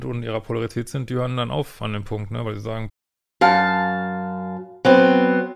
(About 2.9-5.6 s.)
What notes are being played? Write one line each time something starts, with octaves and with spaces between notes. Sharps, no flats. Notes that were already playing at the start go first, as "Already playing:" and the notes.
F#2 F5 A5
F#3 B3 C4